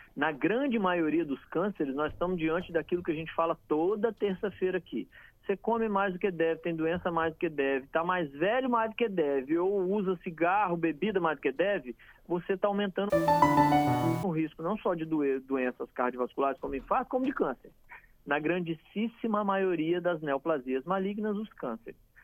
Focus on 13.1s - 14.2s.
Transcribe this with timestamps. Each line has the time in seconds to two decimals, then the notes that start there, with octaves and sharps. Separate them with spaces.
13.12 E3 D5
13.27 D4 A5
13.42 D3 B5
13.57 D3 A5
13.72 D4 F#5
13.87 B2
14.02 E3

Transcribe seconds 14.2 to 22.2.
o risco não só de doenças cardiovasculares como infarto, como de câncer. Na grandíssima maioria das neoplasias malignas, os cânceres.